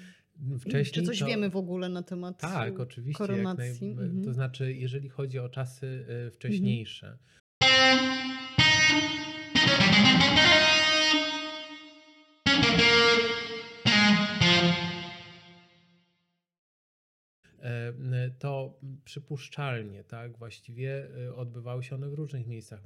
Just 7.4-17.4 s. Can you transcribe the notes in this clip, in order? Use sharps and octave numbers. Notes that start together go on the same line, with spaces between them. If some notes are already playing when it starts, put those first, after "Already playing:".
C4
D#4
D#4
C#4
G3
G#3
C4
C#4
D#4
F4
D#4
C#4
A#3
A#3
A#3
G#3
F3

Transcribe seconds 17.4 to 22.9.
E, to przypuszczalnie, tak, właściwie e, odbywały się one w różnych miejscach.